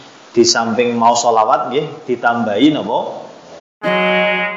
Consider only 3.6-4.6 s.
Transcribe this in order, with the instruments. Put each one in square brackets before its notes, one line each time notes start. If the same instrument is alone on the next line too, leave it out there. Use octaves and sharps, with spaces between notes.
[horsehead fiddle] F#3 [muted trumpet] G#3 [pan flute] D#5